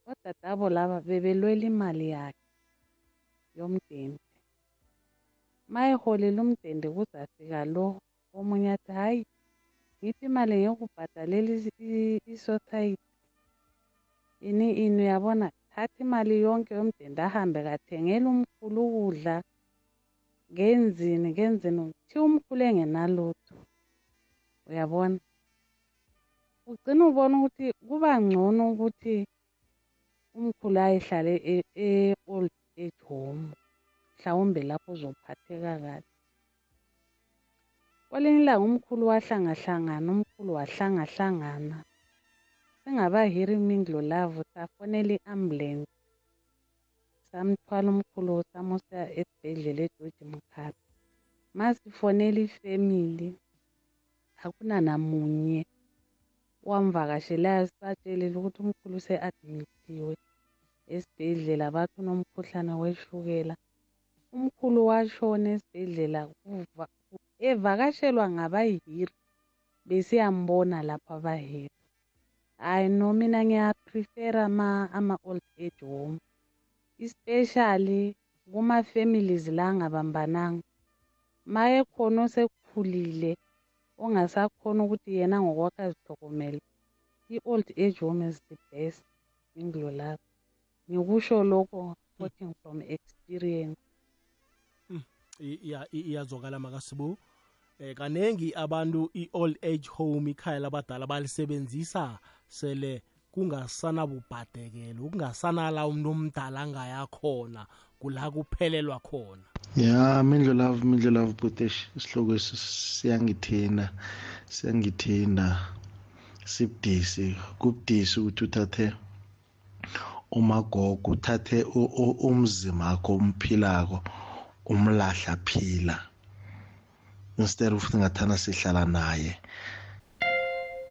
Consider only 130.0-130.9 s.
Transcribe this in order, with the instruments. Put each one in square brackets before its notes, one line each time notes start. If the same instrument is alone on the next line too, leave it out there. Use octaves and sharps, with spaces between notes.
[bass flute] C5 [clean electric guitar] F5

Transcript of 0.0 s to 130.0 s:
Odadabo laba bebelwela imali yakhe yomdende mayiholile umdende kuzafika lo omunye athi hayi ngithi imali ngekubhadalela isociety? Ini ini uyabona thatha imali yonke yomdende ahambe kathengela umkhulu ukudla. Ngenzini ngenzini? Thiwa umkhulu engenalutho uyabona? Ugcina ubona ukuthi kuba ngcono ukuthi umkhulu ayihlale e-old age home mhlawumbe lapho uzophatheka kahle. Kwelinye ilanga umkhulu wahlangahlangana umkhulu wahlangahlangana. Singabahiri imindlo lavo safonela i-ambulensi samthwala umkhulu samusa esibhedlela egeorge mkhari masifonela ifemili akunanamunye wamvakashelayo sibatshelile ukuthi umkhulu se-admithiwe esibhedlela bathi unomkhuhlane weshukela umkhulu washona esibhedlela evakashelwa ngabayihiri besiyambona lapho abahiri hayi no mina ngiyaprefera ama-old age home. Especially kuma-families la angabambananga maye khona osekukhulile ongasakhona ukuthi yena ngokwakhe azithokomele i-old age home is the best inglo lapho ngikusho lokho quoting from experience. Iyazwakala makasibu. Eh kanengi abantu i-old age home ikhaya labadala balisebenzisa sele kungasanabubhadekelo kungasanala umuntu omdala angayakhona kula kuphelelwa khona. Ya mindlo love butesh isihloko esi siyangithinda siyangithinda sibudisi kubudisi ukuthi uthathe umagogo uthathe umzima wakho umphilako umlahla phila. Instead of ngathana sihlala naye